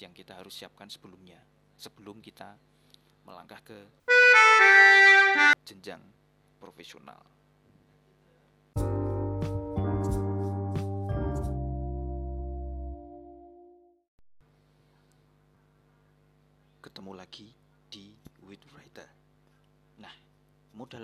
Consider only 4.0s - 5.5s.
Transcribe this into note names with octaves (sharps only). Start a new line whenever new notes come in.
B4
A4
G4
D4